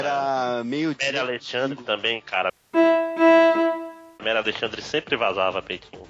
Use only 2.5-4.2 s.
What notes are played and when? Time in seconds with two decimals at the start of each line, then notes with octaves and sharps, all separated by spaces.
2.74 E4
3.18 E4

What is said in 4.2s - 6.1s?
Mary Alexandre sempre vazava peitinho.